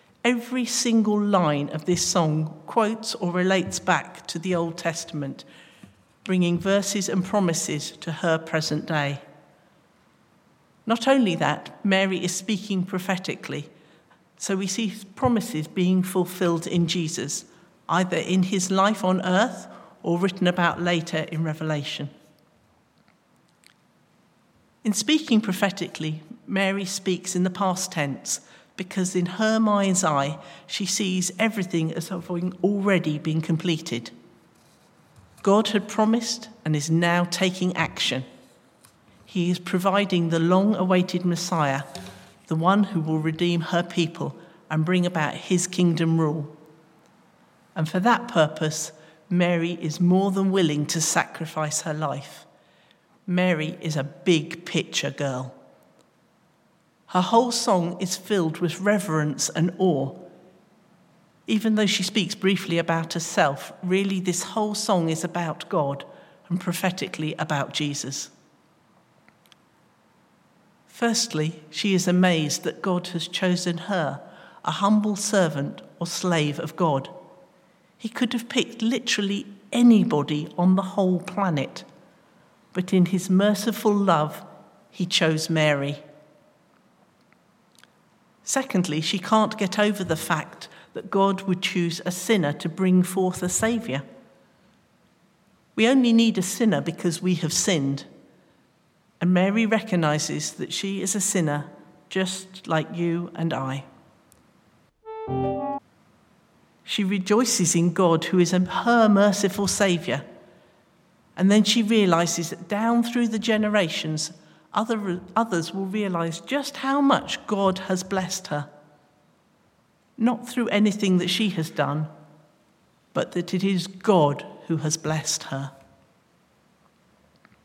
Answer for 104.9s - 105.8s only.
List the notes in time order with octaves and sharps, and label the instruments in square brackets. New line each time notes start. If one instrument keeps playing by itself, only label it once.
[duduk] A4
[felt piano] F1 [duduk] G4
[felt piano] D5
[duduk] C#4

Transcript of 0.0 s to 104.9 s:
Every single line of this song quotes or relates back to the Old Testament bringing verses and promises to her present day. Not only that, Mary is speaking prophetically, so we see promises being fulfilled in Jesus, either in his life on earth or written about later in Revelation. In speaking prophetically, Mary speaks in the past tense because, in her mind's eye, she sees everything as having already been completed. God had promised and is now taking action. he is providing the long awaited Messiah, the one who will redeem her people and bring about his kingdom rule. And for that purpose, Mary is more than willing to sacrifice her life. Mary is a big picture girl. Her whole song is filled with reverence and awe. Even though she speaks briefly about herself, really, this whole song is about God and prophetically about Jesus. Firstly, she is amazed that God has chosen her, a humble servant or slave of God. He could have picked literally anybody on the whole planet, but in his merciful love, he chose Mary. Secondly, she can't get over the fact that God would choose a sinner to bring forth a Saviour. We only need a sinner because we have sinned. And Mary recognizes that she is a sinner just like you and I.